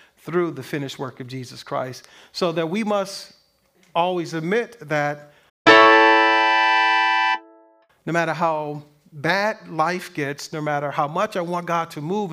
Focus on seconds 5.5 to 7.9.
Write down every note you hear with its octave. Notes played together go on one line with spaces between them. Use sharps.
E4 A4 C#5 G5 A5 B5